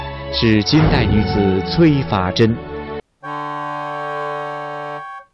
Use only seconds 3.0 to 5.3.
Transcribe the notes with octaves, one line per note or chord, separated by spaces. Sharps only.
D3 C#5 G5